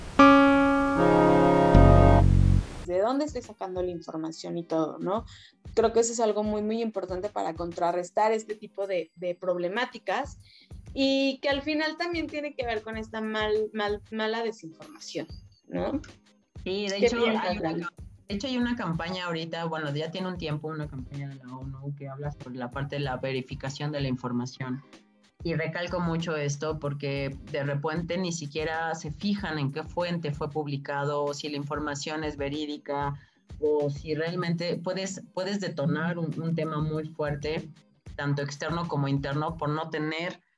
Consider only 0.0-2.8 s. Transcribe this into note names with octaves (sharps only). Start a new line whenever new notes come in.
C#4 D6
C#3 F3 D#4
F#1